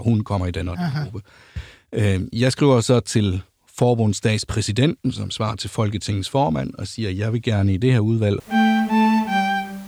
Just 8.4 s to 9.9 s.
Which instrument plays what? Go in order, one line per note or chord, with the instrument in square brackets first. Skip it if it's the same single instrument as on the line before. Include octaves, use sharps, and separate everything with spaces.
[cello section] A3 [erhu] G5
[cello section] A3 [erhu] A5
[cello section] G3 [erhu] G5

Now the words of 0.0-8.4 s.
hun kommer i den og den gruppe. Øh, jeg skriver så til forbundsdagspræsidenten, som svarer til Folketingets formand, og siger, jeg vil gerne i det her udvalg,